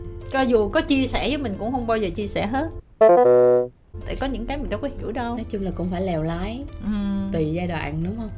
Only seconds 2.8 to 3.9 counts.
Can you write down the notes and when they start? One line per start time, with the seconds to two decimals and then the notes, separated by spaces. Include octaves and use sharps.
3.01 A3
3.09 F3
3.17 B3
3.24 B2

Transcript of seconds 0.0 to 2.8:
Cho dù có chia sẻ với mình cũng không bao giờ chia sẻ hết.